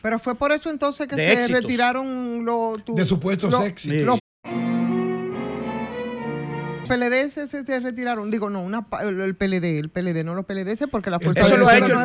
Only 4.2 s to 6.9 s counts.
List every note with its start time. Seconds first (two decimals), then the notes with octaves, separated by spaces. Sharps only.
4.45 E2 C3 F3 A#3 C#4 F4
4.88 F#4
5.31 D#2 C#3 F#3 A3 C4 G#4
5.61 A4
5.89 B4
6.18 D2 D3 F3 A#4
6.47 A#4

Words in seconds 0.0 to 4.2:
Pero fue por eso entonces que De se éxitos. retiraron los tu- De supuestos lo- éxitos. Los.